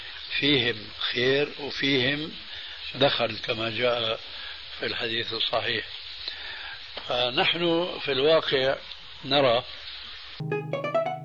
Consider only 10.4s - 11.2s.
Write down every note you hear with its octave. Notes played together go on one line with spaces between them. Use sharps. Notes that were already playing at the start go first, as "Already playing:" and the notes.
Already playing: C3 D#3 G#3
G#4
C#5
D5
E5
F#5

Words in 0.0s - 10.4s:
فيهم خير وفيهم دخل كما جاء في الحديث الصحيح. فنحن في الواقع نرى